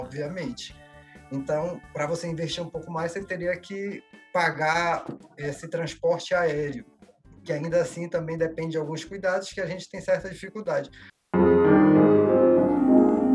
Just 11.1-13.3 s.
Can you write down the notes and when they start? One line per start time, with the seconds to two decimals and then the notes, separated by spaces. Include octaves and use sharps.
11.34 F2 G#4
11.64 D#3 G3 D4 A#4
11.95 G#2 G#4
12.15 G4
12.26 F3 C4
12.36 F4
12.56 A#1 D4
12.77 C4
12.87 A#2 G#3 D#4
12.98 A#3
13.09 D4
13.17 C4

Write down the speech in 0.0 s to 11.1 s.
obviamente. Então, para você investir um pouco mais, você teria que pagar esse transporte aéreo. Que ainda assim também depende de alguns cuidados que a gente tem certa dificuldade.